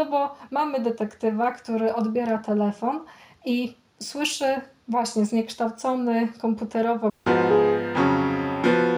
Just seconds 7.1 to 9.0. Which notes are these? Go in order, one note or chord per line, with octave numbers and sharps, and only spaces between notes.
G#2 F3 B3 F#4
G#4
F2 C#3 F#3 C#4
F3 B3 F#4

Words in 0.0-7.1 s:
bo mamy detektywa, który odbiera telefon i słyszy właśnie zniekształcony komputerowo